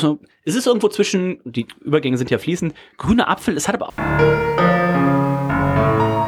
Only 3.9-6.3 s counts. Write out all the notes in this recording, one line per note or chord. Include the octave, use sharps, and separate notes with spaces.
D1
A#4
F3
C#3
F#1
A2
A#5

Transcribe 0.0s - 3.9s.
so, es ist irgendwo zwischen, die Übergänge sind ja fließend, grüner Apfel, es hat aber